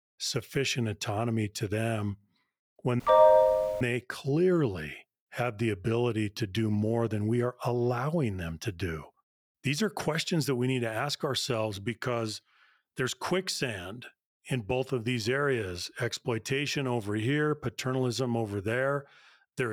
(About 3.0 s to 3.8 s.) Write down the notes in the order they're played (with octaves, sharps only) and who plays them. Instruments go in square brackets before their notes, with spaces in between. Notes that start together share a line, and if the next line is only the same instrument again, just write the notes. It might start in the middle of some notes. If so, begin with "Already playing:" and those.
[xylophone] C5 D#5 A#5 D6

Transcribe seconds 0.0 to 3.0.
sufficient autonomy to them when